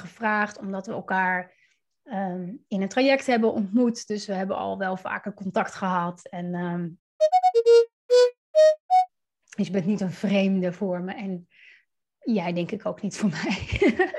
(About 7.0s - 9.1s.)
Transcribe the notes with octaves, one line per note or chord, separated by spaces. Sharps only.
D#5
F#5
F#5
A#4
A#4
B4
D#5
F#5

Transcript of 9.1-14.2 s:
dus je bent niet een vreemde voor me. En jij denk ik ook niet voor mij.